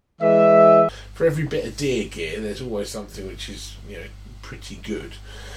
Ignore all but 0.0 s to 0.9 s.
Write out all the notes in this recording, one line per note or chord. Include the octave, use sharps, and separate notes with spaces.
E3 G#3 E5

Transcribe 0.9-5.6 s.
for every bit of deer gear, there's always something which is you know pretty good.